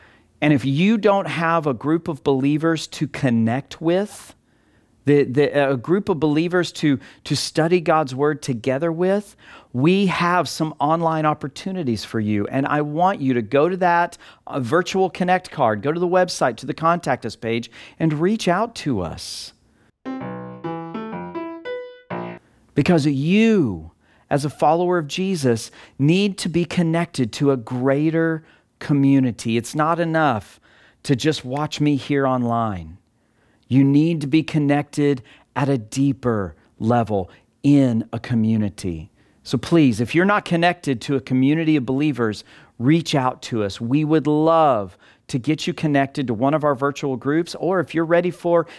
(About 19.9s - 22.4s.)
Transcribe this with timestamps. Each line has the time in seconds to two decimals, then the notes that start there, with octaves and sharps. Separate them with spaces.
20.06 C4
20.20 B1
20.64 E3
20.94 A3
21.12 F2
21.35 E4
21.65 B4
22.10 A#1